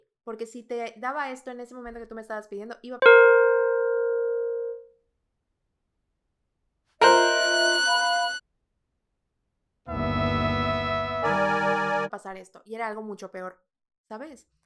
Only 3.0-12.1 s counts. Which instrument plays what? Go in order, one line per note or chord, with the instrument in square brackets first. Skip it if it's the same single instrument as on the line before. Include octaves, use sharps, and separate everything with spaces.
[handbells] A#4 C5
[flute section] F4 D#5 E5 [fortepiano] A#4 C5 [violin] F#6
[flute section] F5 B5
[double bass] G1 D#2 [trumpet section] B3 E5
[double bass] D#3 G3 [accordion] A#4 D5 G#5